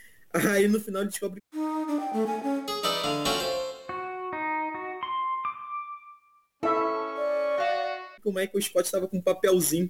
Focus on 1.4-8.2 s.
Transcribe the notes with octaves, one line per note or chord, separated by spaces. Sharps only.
D#4
D4
G5
A3
G#5
C#4
G#4
D#4 E4 B4 D5
D3 F5
C#4 F4 F#4 A4 E5 G5
C5
F#4
D#4
F#4
C6
D6
C#4 E4 A4 E5 C#6
D5
F#4 D#5 F5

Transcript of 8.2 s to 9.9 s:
que o Michael Scott estava com um papelzinho